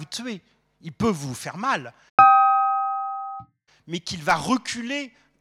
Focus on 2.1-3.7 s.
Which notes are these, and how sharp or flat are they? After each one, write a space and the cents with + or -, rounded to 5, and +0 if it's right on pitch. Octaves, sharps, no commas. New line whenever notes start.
G5 +0 D#6 +25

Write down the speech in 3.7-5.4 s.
mais qu'il va reculer